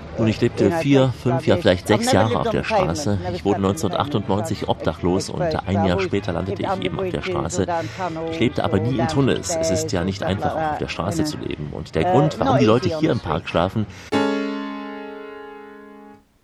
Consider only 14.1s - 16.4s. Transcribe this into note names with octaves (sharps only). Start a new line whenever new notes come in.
G#3 C#4 A4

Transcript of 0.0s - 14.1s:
Und ich lebte vier, fünf, ja vielleicht sechs Jahre auf der Straße. Ich wurde 1998 obdachlos und ein Jahr später landete ich eben auf der Straße. Ich lebte aber nie in Tunnels. Es ist ja nicht einfach, auf der Straße zu leben. Und der Grund, warum die Leute hier im Park schlafen,